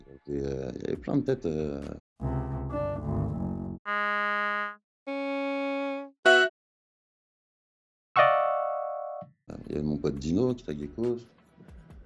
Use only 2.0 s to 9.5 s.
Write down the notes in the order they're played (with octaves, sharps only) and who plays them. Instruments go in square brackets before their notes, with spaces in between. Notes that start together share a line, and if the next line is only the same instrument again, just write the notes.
[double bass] C#2 C3
G1 D4
G#1 D2
F#1
[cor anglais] G#3
[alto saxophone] C#4
[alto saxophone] B3 [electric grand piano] F#4 E5 [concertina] F#6
[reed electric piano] D5 D#5 F5 F#5 C#6 E6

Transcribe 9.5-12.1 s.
il y avait mon pote Dino qui taguait Cause.